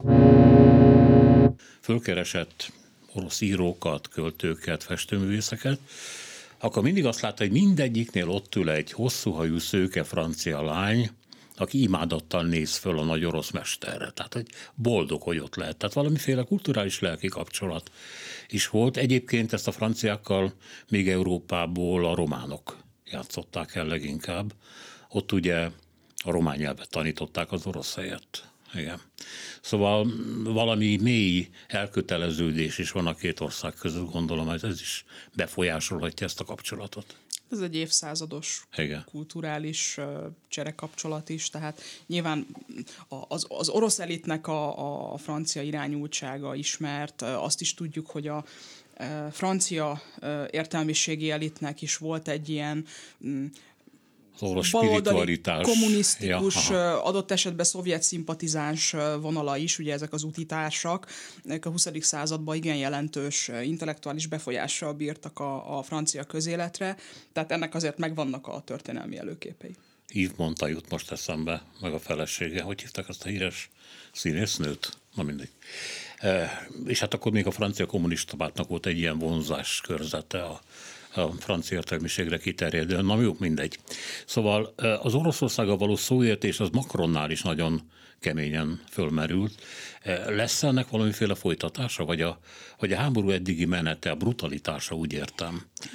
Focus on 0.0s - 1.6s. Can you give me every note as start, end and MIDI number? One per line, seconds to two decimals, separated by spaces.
0.01 1.46 40
0.01 1.46 46
0.01 1.46 49